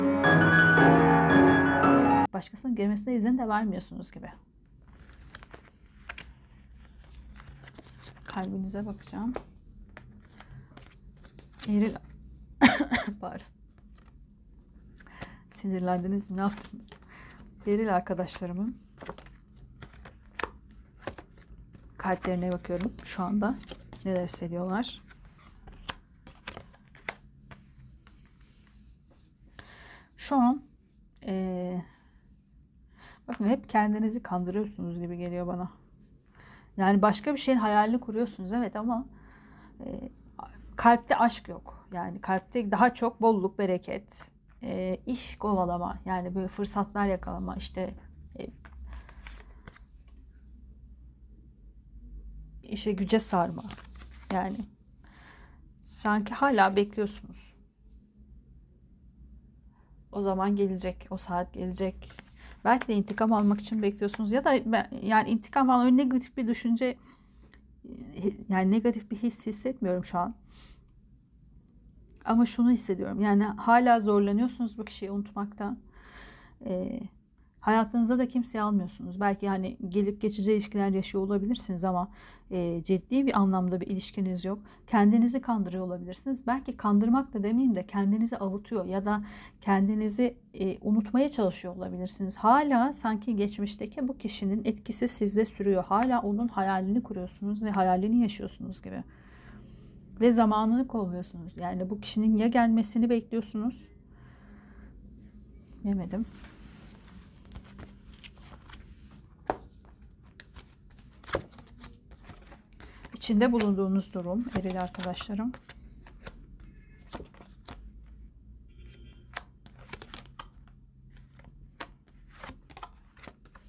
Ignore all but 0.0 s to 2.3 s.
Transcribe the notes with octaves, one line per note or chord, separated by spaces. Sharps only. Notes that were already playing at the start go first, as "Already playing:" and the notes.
Already playing: F#2 G#3 C#4
G#2 E3 B3 G#6
F#6
G#6
F#6
D#2 C#3 E3 A#3 G#6
G#1 F#2 C#3 F#3 G#6
G#6
F#6
F#2 C#3 G#3 B3 E6
G#5
A#5